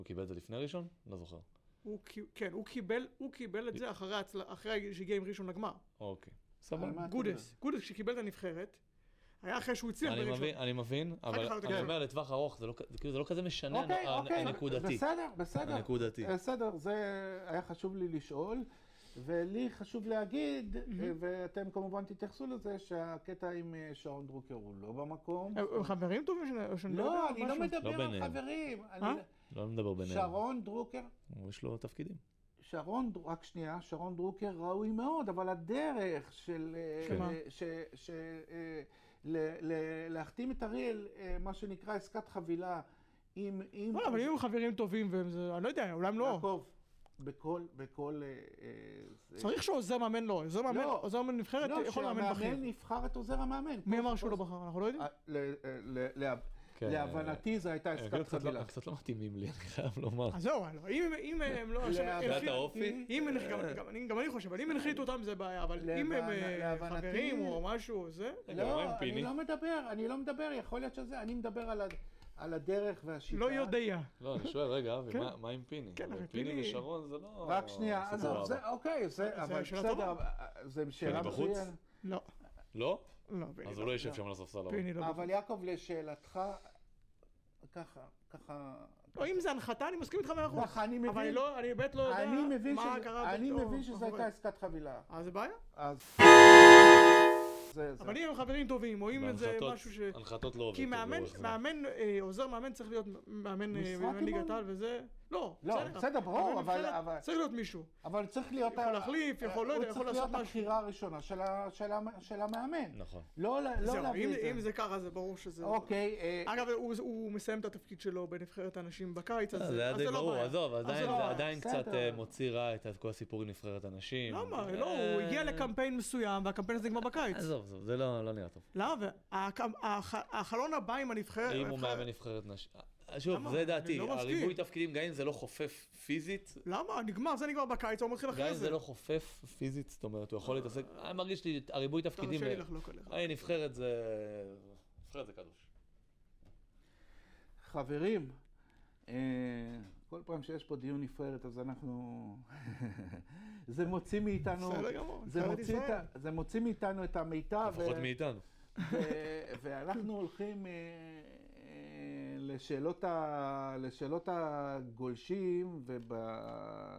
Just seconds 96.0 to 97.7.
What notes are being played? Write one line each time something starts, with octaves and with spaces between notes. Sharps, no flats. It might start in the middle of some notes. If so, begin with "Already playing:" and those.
F4 G#4 B4 D#5 A5 D#6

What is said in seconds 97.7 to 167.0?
זה... זה- אבל אם הם חברים טובים, או אם זה משהו ש... הנחתות לא עובד. כי מאמן, אה, עוזר מאמן צריך להיות מאמן אה, ליגת? העל וזה... לא, לא, בסדר, ברור, מאמן אבל- נבחרת אבל- צריך להיות מישהו. אבל צריך להיות... יכול להחליף, יכול- לא יודע, יכול הוא צריך לעשות להיות משהו. הבחירה הראשונה של ה- של ה- של המאמן. נכון. לא לא זהו, להביא אם- את זה. אם זה ככה, זה ברור שזה... אוקיי, אה, אגב, הוא- הוא מסיים את התפקיד שלו בנבחרת הנשים בקיץ, אז אה, זה היה אז די זה לא ברור, בעיה. עזוב, אז עדיין לא זה. עדיין בסדר. קצת אה, מוציא רע את כל הסיפור עם נבחרת הנשים. למה? אה, לא, הוא הגיע לקמפיין מסוים, והקמפיין הזה נגמר בקיץ. עזוב, עזוב, זה לא לא נראה טוב. למה? החלון הבא עם הנבחרת... אם הוא מאמן נבחרת נשים. שוב, למה? זה דעתי, לא. הריבוי תפקידים, גם אם זה לא חופף פיזית, למה? נגמר, זה נגמר בקיץ, הוא מתחיל גם אחרי אם זה. זה לא חופף פיזית, זאת אומרת, הוא יכול להתעסק, אני מרגיש לי, הריבוי תפקידים, תרשה לי לחלוק עליך. היי, נבחרת זה, נבחרת זה קדוש. חברים, אה, כל פעם שיש פה דיון נפרדת, אז אנחנו... זה מוציא מאיתנו... בסדר גמור, זה נבחרת מוציא, זה מאיתנו את המיטב. לפחות מאיתנו. ואנחנו הולכים אה, אה, לשאלות, ה, לשאלות הגולשים, וב,